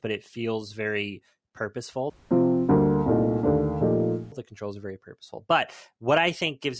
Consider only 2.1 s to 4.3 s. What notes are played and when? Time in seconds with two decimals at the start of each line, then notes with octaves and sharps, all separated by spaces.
2.31 C3 F3 C4 F4
2.68 D2 D3 G3 A#3
3.06 C2 A#2 A3 D#4
3.43 D#2 D3 A3 D4
3.81 A#2 F3 A3 D#4 G4